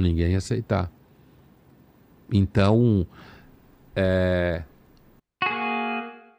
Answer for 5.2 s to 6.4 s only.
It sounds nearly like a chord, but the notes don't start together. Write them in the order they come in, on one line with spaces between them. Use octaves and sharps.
F#4 G#4 A#3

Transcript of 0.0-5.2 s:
Ninguém ia aceitar. Então, é,